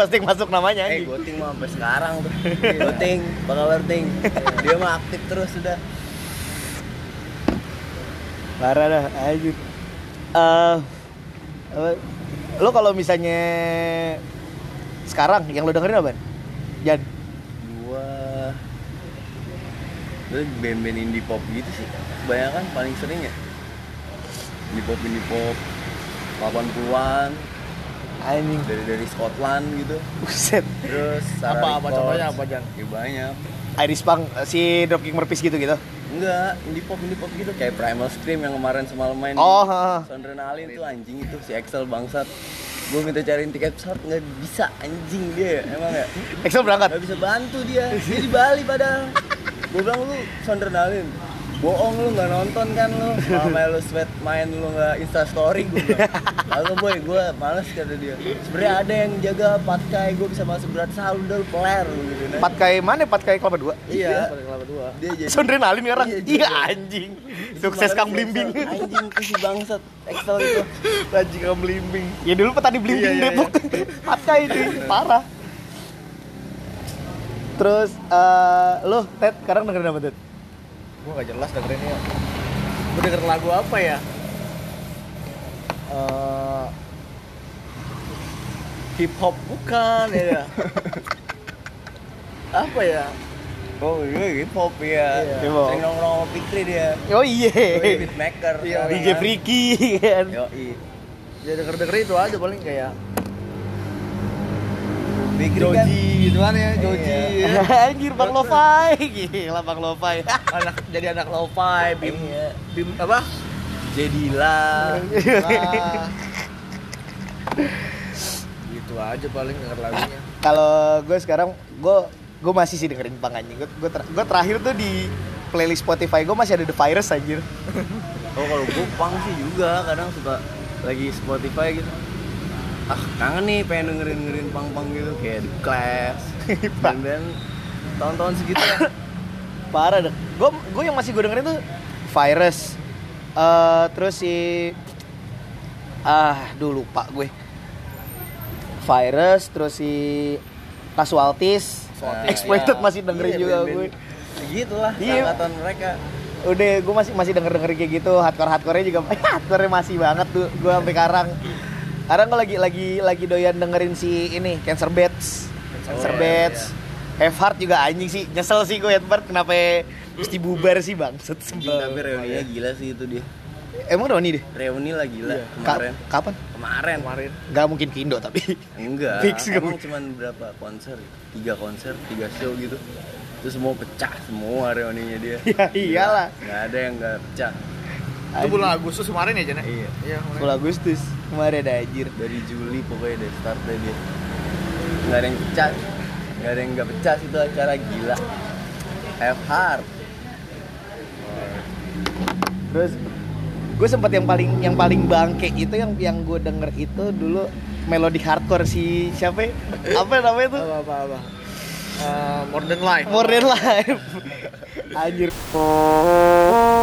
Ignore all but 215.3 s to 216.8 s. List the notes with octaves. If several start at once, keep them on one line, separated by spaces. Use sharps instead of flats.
D#3
F3
A#3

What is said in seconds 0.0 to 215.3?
pasti masuk namanya Eh. Goting mah sampai sekarang tuh. Goting, bakal ting. Dia mah aktif terus sudah. Parah dah, anjir. Eh, apa, lo kalau misalnya sekarang yang lo dengerin apa? Jan, Gua band-band indie pop gitu sih. Kebanyakan paling sering ya. Indie pop indie pop 80-an anjing. dari dari Scotland gitu. Buset. Terus Apa- Sarah apa Records. contohnya apa, Jan? Ya banyak. Iris Pang si Dropkick Murphys gitu gitu. Enggak, indie pop indie pop gitu kayak Primal Scream yang kemarin semalam main Oh, di ha, ha. Sondrenalin tuh anjing itu si Excel bangsat. Gue minta cariin tiket pesawat nggak bisa anjing dia emang ya. Excel berangkat. Gak bisa bantu dia, dia di Bali padahal Gue bilang lu sondernalin Bohong lu gak nonton kan lu Sama lu sweat main lu gak instastory gue bilang Lalu boy, gue males kata dia sebenarnya ada yang jaga patkai, gue bisa masuk berat sahur udah lu peler lu gitu nah. Patkai mana? Patkai kelapa dua. Iya, pada kelapa dua dia jadi Sondrenalin sekarang. Iya, Iya juga. anjing. Sukses Males Kang Blimbing. Anjing tuh si bangsat Excel itu Anjing Kang Blimbing. Ya dulu petani Blimbing Iya, iya, Depok. Patkai itu parah. Terus eh lo Ted sekarang dengerin apa Ted? Gua nggak jelas dengerinnya gua denger lagu apa ya Eh, hip hop bukan ya apa ya Oh iya, hip hop ya Hip hop. Sering nongkrong sama Fikri dia Oh iya. Beatmaker Iya, DJ kan. Freaky kan. Yoi ya denger denger itu aja paling kayak Kan Joji gitu kan ya Joji Iya. Anjir Bang Lofai. Gila Bang Lofai. anak jadi anak lo-fi bim Iya. bim apa Jadilah Lah. gitu aja paling denger lagunya Kalau gue sekarang gue gue masih sih dengerin Pang anjing. Gue gue, ter- gue terakhir tuh di playlist Spotify gue masih ada The Virus anjir. Oh kalau gue pang sih juga kadang suka lagi Spotify gitu Ah kangen nih pengen dengerin dengerin pang pang gitu kayak The Clash dan dan tahun-tahun segitu ya Parah deh. Gue gue yang masih gue dengerin tuh Virus. Eh terus si ah, duh lupa gue. Virus terus si Casualties, Nah, Exploited iya. masih dengerin Iya, juga band-band gue. Segitu lah Iya. angkatan mereka Udah gue masih masih denger denger kayak gitu hardcore hardcore juga hardcore masih banget tuh gue sampai sekarang. Sekarang gue lagi lagi lagi doyan dengerin si ini Cancer Bats, Cancer Oh, iya, Bats, Have Heart juga anjing sih nyesel sih gue Have Heart kenapa mesti bubar sih bang? Set sebel. tapi reuninya gila sih itu dia Emang Roni deh? Reuni lah gila Iya. Ka- kemarin kapan? Kemarin kemarin Gak mungkin ke Indo tapi Enggak, Fix gak emang mungkin. cuman berapa konser? Tiga konser, tiga show gitu Terus semua pecah semua reuninya dia Ya iyalah. Nggak ada yang nggak pecah itu bulan Agustus kemarin ya Jan ya? Iya iya. Bulan Agustus kemarin ada anjir Dari Juli pokoknya deh startnya dia Nggak ada yang pecah nggak ada yang nggak pecah itu acara gila have heart Terus gue sempat yang paling yang paling bangke itu yang yang gue denger itu dulu melodic hardcore si siapa? ya? Apa namanya tuh? apa apa apa Eh, modern life. More Than Life. Anjir